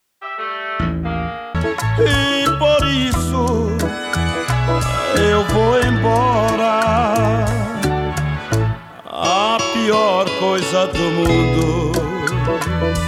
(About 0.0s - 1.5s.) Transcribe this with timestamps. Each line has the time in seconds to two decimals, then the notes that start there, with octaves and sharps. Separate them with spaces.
0.22 G4 E5
0.38 G3 A3
0.79 A1 D#2 A2
1.04 D3 G#3 A#3